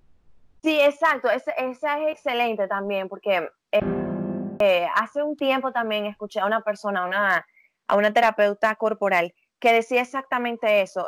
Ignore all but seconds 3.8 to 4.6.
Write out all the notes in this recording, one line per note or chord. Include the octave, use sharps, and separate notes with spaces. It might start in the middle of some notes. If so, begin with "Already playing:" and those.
E2 G#2 F3 G3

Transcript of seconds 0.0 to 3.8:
Sí, exacto, esa, es excelente también, porque